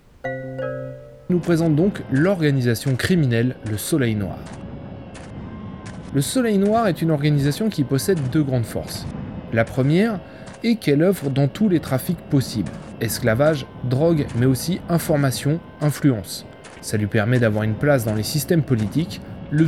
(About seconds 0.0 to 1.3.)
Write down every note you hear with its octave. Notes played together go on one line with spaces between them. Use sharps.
C3 C5 F5
C3
C5
A#4 D5